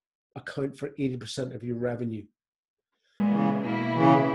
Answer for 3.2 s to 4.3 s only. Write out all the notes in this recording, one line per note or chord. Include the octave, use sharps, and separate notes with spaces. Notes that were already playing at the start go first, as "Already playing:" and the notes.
Already playing: A#2 G#3 B3
C#3 E3
B2 A#3 E4
C#3 E3